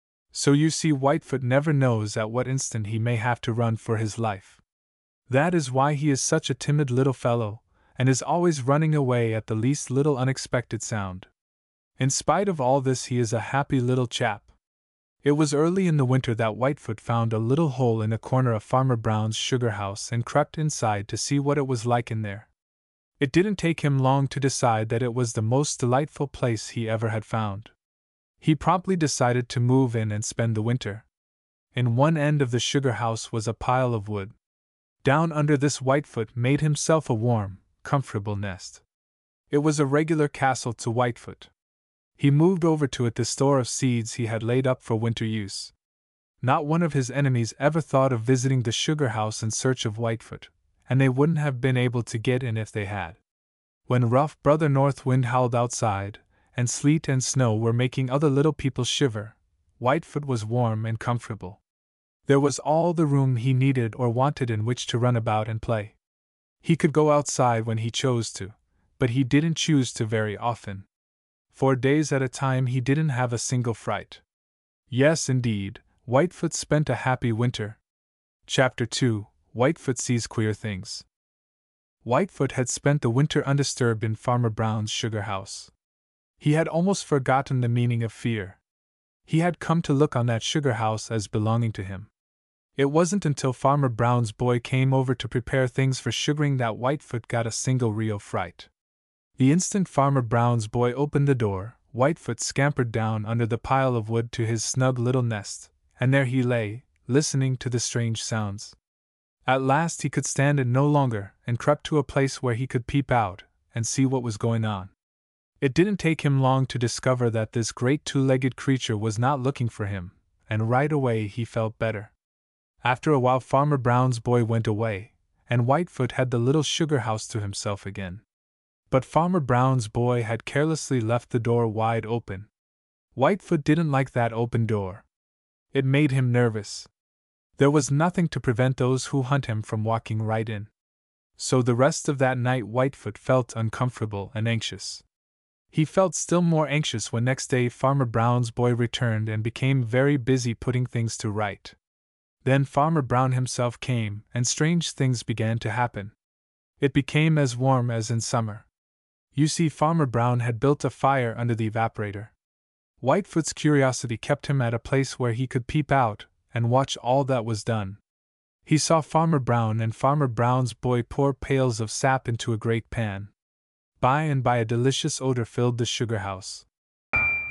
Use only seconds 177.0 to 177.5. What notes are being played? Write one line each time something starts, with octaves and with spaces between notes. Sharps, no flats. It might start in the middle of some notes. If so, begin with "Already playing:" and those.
D7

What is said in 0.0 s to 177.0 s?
So you see, Whitefoot never knows at what instant he may have to run for his life. That is why he is such a timid little fellow, and is always running away at the least little unexpected sound. In spite of all this, he is a happy little chap. It was early in the winter that Whitefoot found a little hole in a corner of Farmer Brown's sugar house and crept inside to see what it was like in there. It didn't take him long to decide that it was the most delightful place he ever had found. He promptly decided to move in and spend the winter. In one end of the sugar house was a pile of wood. Down under this Whitefoot made himself a warm, comfortable nest. It was a regular castle to Whitefoot. He moved over to it the store of seeds he had laid up for winter use. Not one of his enemies ever thought of visiting the sugar house in search of Whitefoot, and they wouldn't have been able to get in if they had. When rough Brother North Wind howled outside, and sleet and snow were making other little people shiver, Whitefoot was warm and comfortable. There was all the room he needed or wanted in which to run about and play. He could go outside when he chose to, but he didn't choose to very often. For days at a time he didn't have a single fright. Yes, indeed, Whitefoot spent a happy winter. Chapter 2 Whitefoot Sees Queer Things. Whitefoot had spent the winter undisturbed in Farmer Brown's sugar house. He had almost forgotten the meaning of fear. He had come to look on that sugar house as belonging to him. It wasn't until Farmer Brown's boy came over to prepare things for sugaring that Whitefoot got a single real fright. The instant Farmer Brown's boy opened the door, Whitefoot scampered down under the pile of wood to his snug little nest, and there he lay, listening to the strange sounds. At last he could stand it no longer and crept to a place where he could peep out and see what was going on. It didn't take him long to discover that this great two legged creature was not looking for him, and right away he felt better. After a while, Farmer Brown's boy went away, and Whitefoot had the little sugar house to himself again. But Farmer Brown's boy had carelessly left the door wide open. Whitefoot didn't like that open door. It made him nervous. There was nothing to prevent those who hunt him from walking right in. So the rest of that night Whitefoot felt uncomfortable and anxious. He felt still more anxious when next day Farmer Brown's boy returned and became very busy putting things to right. Then Farmer Brown himself came, and strange things began to happen. It became as warm as in summer. You see, Farmer Brown had built a fire under the evaporator. Whitefoot's curiosity kept him at a place where he could peep out and watch all that was done. He saw Farmer Brown and Farmer Brown's boy pour pails of sap into a great pan. By and by, a delicious odor filled the sugar house.